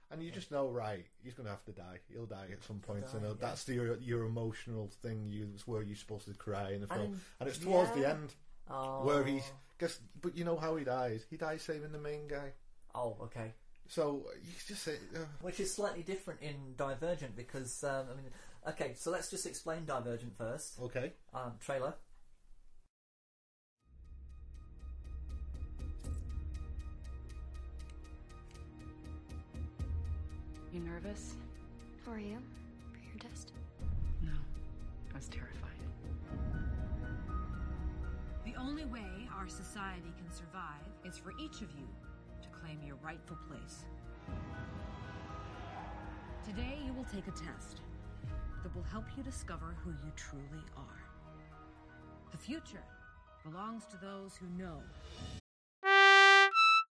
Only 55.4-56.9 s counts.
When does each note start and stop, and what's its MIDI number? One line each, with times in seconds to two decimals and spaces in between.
55.86 56.45 67
56.54 56.79 88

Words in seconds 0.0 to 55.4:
and you just know, right? He's going to have to die. He'll die at some point, Die, and yeah. that's the, your your emotional thing. You it's where you're supposed to cry in the And film, in- and it's towards the end Oh. where he's. Guess, but you know how he dies? He dies saving the main guy. Oh, okay. So you just say, uh, Which is slightly different in Divergent because um, I mean, okay, so let's just explain Divergent first. okay, Um, trailer. You nervous? For you? For your test? No. I was terrified. The only way our society can survive is for each of you to claim your rightful place. Today, you will take a test that will help you discover who you truly are. The future belongs to those who know